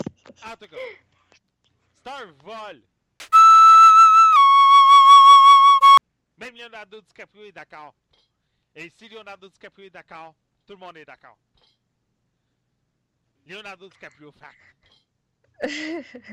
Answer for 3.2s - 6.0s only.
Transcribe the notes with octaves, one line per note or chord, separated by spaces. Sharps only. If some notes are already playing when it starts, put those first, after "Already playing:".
E6
D#6
C#6
C#6